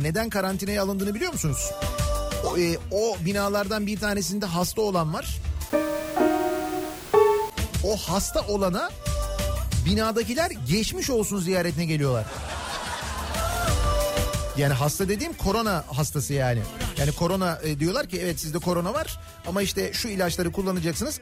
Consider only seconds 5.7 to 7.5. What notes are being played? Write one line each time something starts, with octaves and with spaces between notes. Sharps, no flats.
D#4 D5
D#4 F4 F#4
G#4 A4 A5